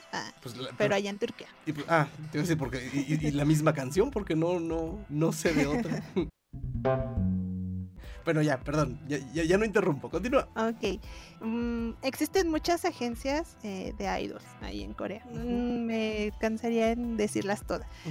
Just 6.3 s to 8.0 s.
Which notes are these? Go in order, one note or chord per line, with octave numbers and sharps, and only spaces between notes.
C#3
C3
A#2
C3
A#2
F#2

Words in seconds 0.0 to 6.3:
Ah, Pues la- pero allá en Turquía. y pues- ah, te iba a decir porque y, y- y la misma canción porque no no no sé de otra.